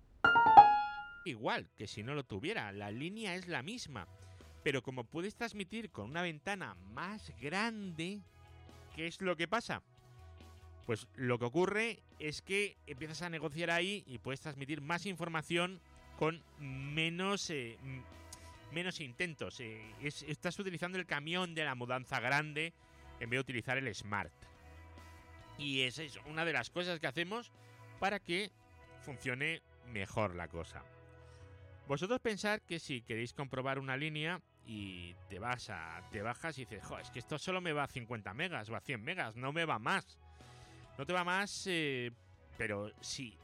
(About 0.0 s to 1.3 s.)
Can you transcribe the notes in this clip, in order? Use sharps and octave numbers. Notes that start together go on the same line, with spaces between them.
F6
A#5
A5
G#5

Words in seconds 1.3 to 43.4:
igual que si no lo tuviera. La línea es la misma. Pero como puedes transmitir con una ventana más grande, ¿qué es lo que pasa? Pues lo que ocurre es que empiezas a negociar ahí y puedes transmitir más información con menos, eh, menos intentos. Eh, estás utilizando el camión de la mudanza grande en vez de utilizar el smart. Y esa es una de las cosas que hacemos para que funcione mejor la cosa. Vosotros pensad que si queréis comprobar una línea y te vas a te bajas y dices, "Jo, es que esto solo me va a 50 megas o a 100 megas, no me va más." No te va más, eh, pero si